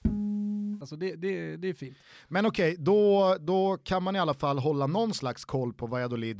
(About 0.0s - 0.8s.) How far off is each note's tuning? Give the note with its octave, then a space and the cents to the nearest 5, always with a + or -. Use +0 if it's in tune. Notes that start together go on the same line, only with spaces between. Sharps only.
G#3 -5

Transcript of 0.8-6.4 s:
Alltså det, det, det är fint. Men okej, då, då kan man i alla fall hålla någon slags koll på Valladolid